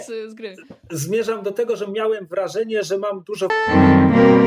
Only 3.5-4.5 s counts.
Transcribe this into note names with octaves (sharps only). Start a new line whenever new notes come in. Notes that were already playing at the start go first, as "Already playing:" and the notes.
Already playing: A4
F#2 D#3 G3 C4
B2 G3 A#3 C4 A#4